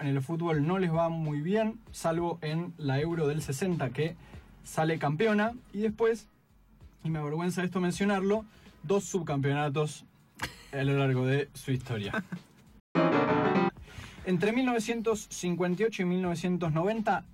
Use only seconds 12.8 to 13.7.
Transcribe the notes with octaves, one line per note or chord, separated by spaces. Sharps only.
E3 F3 C4 C#4 D#4
B2 D3 A#3 C#4 D4
F2 B2 D3
D3 G3 A3 F#4
C3 F3 G3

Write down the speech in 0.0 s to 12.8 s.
en el fútbol no les va muy bien, salvo en la Euro del 60 que sale campeona. Y después, y me avergüenza esto mencionarlo, dos subcampeonatos a lo largo de su historia.